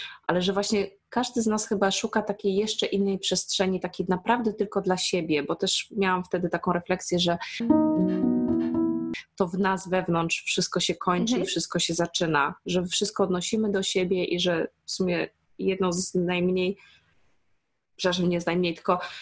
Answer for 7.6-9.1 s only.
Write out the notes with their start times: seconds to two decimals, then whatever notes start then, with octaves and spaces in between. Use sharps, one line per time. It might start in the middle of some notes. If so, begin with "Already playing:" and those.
Already playing: A#3
7.70 D#4
7.96 F#3
8.23 B3
8.48 E4
8.74 E4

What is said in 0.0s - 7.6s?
ale że właśnie każdy z nas chyba szuka takiej jeszcze innej przestrzeni, takiej naprawdę tylko dla siebie, bo też miałam wtedy taką refleksję, że